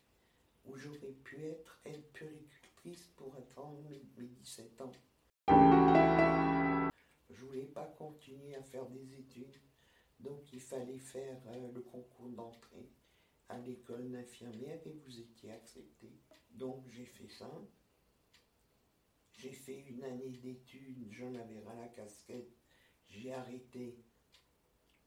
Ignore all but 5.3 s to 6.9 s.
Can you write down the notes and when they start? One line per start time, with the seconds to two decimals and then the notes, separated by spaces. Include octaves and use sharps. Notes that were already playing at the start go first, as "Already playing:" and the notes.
5.48 C#2 C#3 E3 A3 D4 G4 G5
5.71 F#4 F#5
5.88 F#5
5.95 E4 E5
6.18 E4 E5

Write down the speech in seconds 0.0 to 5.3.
où j'aurais pu être aide puricultrice pour attendre mes 17 ans.